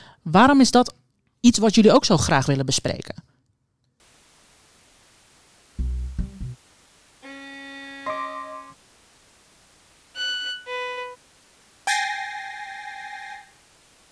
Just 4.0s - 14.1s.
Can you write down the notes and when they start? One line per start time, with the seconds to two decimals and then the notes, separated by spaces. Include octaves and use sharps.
5.79 B1
6.19 G3
6.41 B2
7.23 C#4
8.06 D#5 C6 D6
10.16 F#6
10.67 B4
11.87 G5 G#5 A6 A#6 C7